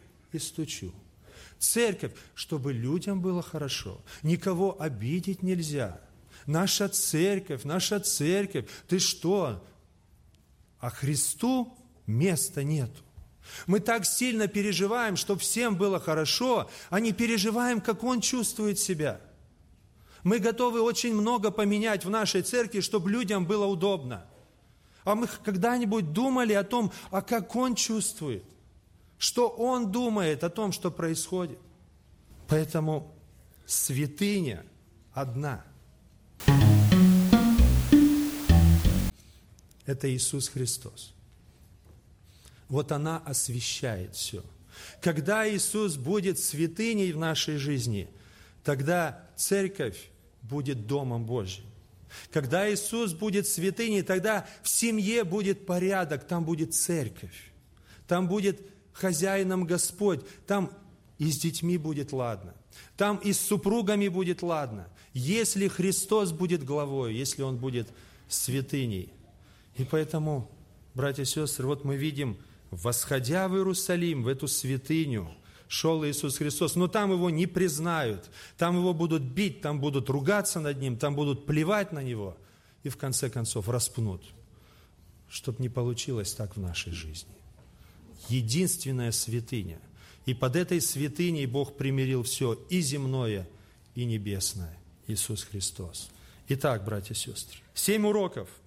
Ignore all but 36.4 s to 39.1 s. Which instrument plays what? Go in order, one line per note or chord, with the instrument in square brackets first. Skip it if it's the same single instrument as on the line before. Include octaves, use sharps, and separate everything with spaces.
[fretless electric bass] C#3
G#2
F#3
A#3
B1
D4
E2
F#1